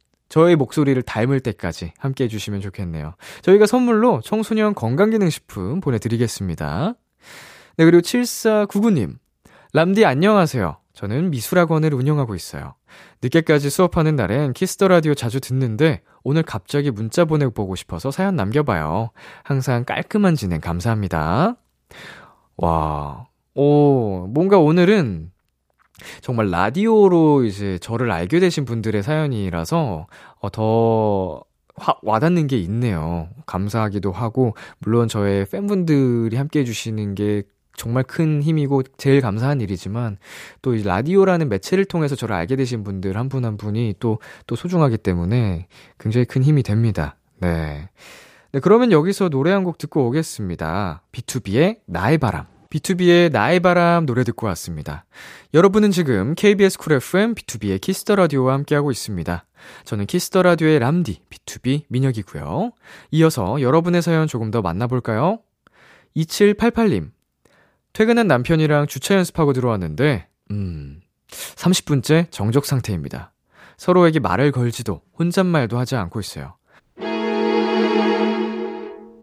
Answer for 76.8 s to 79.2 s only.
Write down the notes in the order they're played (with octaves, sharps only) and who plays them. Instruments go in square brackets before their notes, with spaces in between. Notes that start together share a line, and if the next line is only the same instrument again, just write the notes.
[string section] A3 E4 F#4 G#4 A#4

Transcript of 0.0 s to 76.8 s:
저의 목소리를 닮을 때까지 함께 해주시면 좋겠네요. 저희가 선물로 청소년 건강기능식품 보내드리겠습니다. 네, 그리고 7499님. 람디 안녕하세요. 저는 미술학원을 운영하고 있어요. 늦게까지 수업하는 날엔 Kiss the Radio 자주 듣는데 오늘 갑자기 문자 보내보고 싶어서 사연 남겨봐요. 항상 깔끔한 진행 감사합니다. 와, 오, 뭔가 오늘은 정말 라디오로 이제 저를 알게 되신 분들의 사연이라서 어, 더 화, 와닿는 게 있네요. 감사하기도 하고, 물론 저의 팬분들이 함께 해주시는 게 정말 큰 힘이고 제일 감사한 일이지만 또 이 라디오라는 매체를 통해서 저를 알게 되신 분들 한 분한 한 분이 또, 또 소중하기 때문에 굉장히 큰 힘이 됩니다. 네. 네, 그러면 여기서 노래 한 곡 듣고 오겠습니다. B2B의 나의 바람. B2B의 나의 바람 노래 듣고 왔습니다. 여러분은 지금 KBS 쿨 FM B2B의 키스터 라디오와 함께하고 있습니다. 저는 키스터 라디오의 람디 B2B 민혁이고요. 이어서 여러분의 사연 조금 더 만나볼까요? 2788님. 퇴근한 남편이랑 주차 연습하고 들어왔는데, 음, 30분째 정적 상태입니다. 서로에게 말을 걸지도 혼잣말도 하지 않고 있어요.